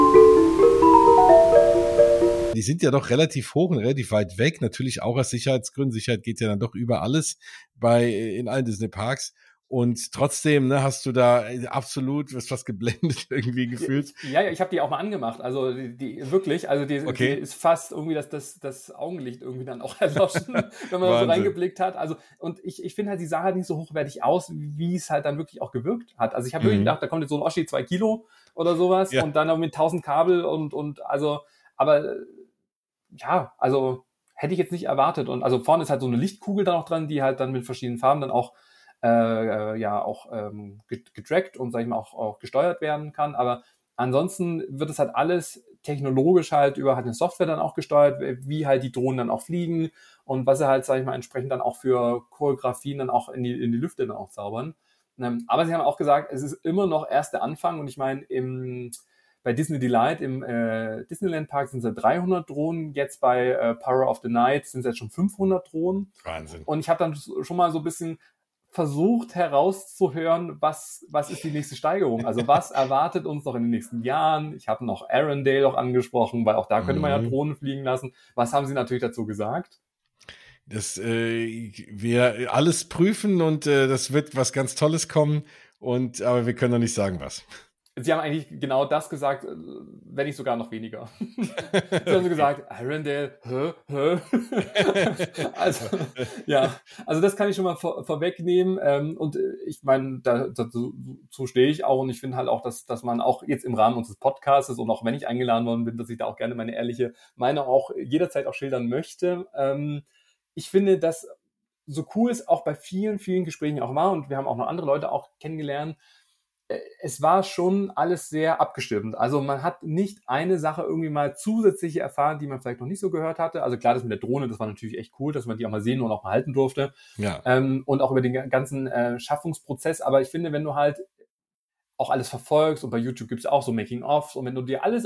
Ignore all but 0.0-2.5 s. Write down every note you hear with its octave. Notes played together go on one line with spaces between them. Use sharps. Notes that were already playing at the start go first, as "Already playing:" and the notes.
Already playing: D4 F#4 A4 C6
F#4 A4
E4
G4 A#4
E4 B5
A#5
G4 A#4
F#5
F4 E5
A#4 D5
F4
A#4 D5
F4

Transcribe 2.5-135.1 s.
die sind ja doch relativ hoch und relativ weit weg. Natürlich auch aus Sicherheitsgründen. Sicherheit geht ja dann doch über alles bei, in allen Disney Parks. Und trotzdem ne, hast du da absolut was was geblendet irgendwie gefühlt. Ja, ja, ich habe die auch mal angemacht. Also die, die wirklich, also die, okay. die ist fast irgendwie das, das, das Augenlicht irgendwie dann auch erloschen, wenn man so reingeblickt hat. Also und ich, ich finde halt, die sah halt nicht so hochwertig aus, wie es halt dann wirklich auch gewirkt hat. Also ich habe mhm. wirklich gedacht, da kommt jetzt so ein Oschi zwei Kilo oder sowas ja. und dann noch mit tausend Kabel und und also, aber ja, also hätte ich jetzt nicht erwartet. Und also vorne ist halt so eine Lichtkugel da noch dran, die halt dann mit verschiedenen Farben dann auch äh, äh, ja auch ähm, getrackt und sag ich mal auch, auch gesteuert werden kann. Aber ansonsten wird es halt alles technologisch halt über halt eine Software dann auch gesteuert, wie halt die Drohnen dann auch fliegen und was sie halt, sag ich mal, entsprechend dann auch für Choreografien dann auch in die, in die Lüfte dann auch zaubern. Ähm, aber sie haben auch gesagt, es ist immer noch erst der Anfang und ich meine, im bei Disney Delight im äh, Disneyland Park sind es 300 Drohnen, jetzt bei äh, Power of the Night sind es jetzt schon 500 Drohnen. Wahnsinn. Und ich habe dann schon mal so ein bisschen versucht herauszuhören, was, was ist die nächste Steigerung? Also was erwartet uns noch in den nächsten Jahren? Ich habe noch Arendelle auch angesprochen, weil auch da könnte man ja Mhm. Drohnen fliegen lassen. Was haben Sie natürlich dazu gesagt? Das, äh, wir alles prüfen und äh, das wird was ganz Tolles kommen. Und aber wir können noch nicht sagen was. Sie haben eigentlich genau das gesagt, äh, wenn nicht sogar noch weniger. Sie haben so gesagt, Arendelle, hä, hä? also, ja, also das kann ich schon mal vor, vorwegnehmen. Ähm, und äh, ich meine, da, dazu stehe ich auch und ich finde halt auch, dass, dass man auch jetzt im Rahmen unseres Podcasts und auch wenn ich eingeladen worden bin, dass ich da auch gerne meine ehrliche Meinung auch jederzeit auch schildern möchte. Ähm, ich finde, dass so cool es auch bei vielen, vielen Gesprächen auch war und wir haben auch noch andere Leute auch kennengelernt, es war schon alles sehr abgestimmt. Also man hat nicht eine Sache irgendwie mal zusätzliche erfahren, die man vielleicht noch nicht so gehört hatte. Also klar, das mit der Drohne, das war natürlich echt cool, dass man die auch mal sehen und auch mal halten durfte. Ja. Ähm, und auch über den ganzen äh, Schaffungsprozess. Aber ich finde, wenn du halt auch alles verfolgst und bei YouTube gibt's auch so Making-ofs und wenn du dir alles